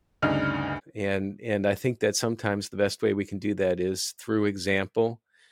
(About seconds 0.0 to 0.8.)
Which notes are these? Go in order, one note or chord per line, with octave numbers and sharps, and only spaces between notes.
D2 G2 C#3 D4 D#4 F6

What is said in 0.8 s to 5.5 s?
and and I think that sometimes the best way we can do that is through example